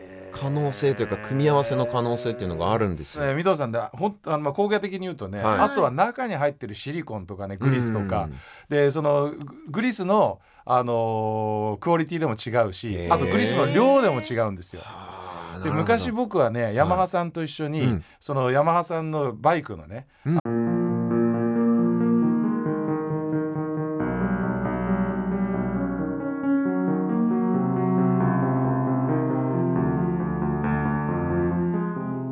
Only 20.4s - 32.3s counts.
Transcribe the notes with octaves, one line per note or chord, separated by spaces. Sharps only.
A#2
F3
A#2
A#2
A#2
A#3
F3
A#3
D#3
G#3
D#3
D#3
D#3
D#3
D#3
D#3
B1
G3
B1
B1
G3
B1
G3
B1
C#4
D#3
C#4
C#4
F#3
D#3
A#3
F#3
C3
F#3
C3
C#2
C3
C#2
C3
D#3
C3
F3
D2
F3
D2
D2
D2
D2
F2
F3
F3
G#3
C3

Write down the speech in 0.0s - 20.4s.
可能性というか組み合わせの可能性っていうのがあるんですよ。えー、水戸さんでほんあのまあ工芸的に言うとね、はい。あとは中に入ってるシリコンとかねグリスとか、うん。でそのググリスの、あのークオリティでも違うしあとグリスの量でも違うんですよ。で昔僕はねヤマハさんと一緒に、うん。そのヤマハさんのバイクのね、うんうん。